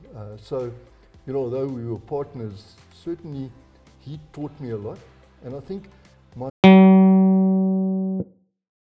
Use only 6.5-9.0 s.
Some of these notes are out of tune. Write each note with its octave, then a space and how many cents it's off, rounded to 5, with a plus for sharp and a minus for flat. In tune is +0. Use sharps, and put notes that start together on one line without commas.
F#3 +45